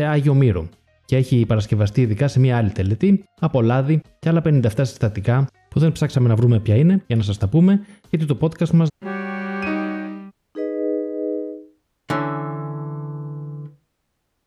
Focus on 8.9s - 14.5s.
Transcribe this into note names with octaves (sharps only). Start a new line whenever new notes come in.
G3 F#4 G4 C#5
D#4 D#7
D#4 G#4 B4 D#5
D3 E3 C#4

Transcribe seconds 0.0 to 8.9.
Άγιο Μύρο και έχει παρασκευαστεί ειδικά σε μια άλλη τελετή από λάδι και άλλα 57 συστατικά που δεν ψάξαμε να βρούμε ποια είναι για να σας τα πούμε, γιατί το podcast μας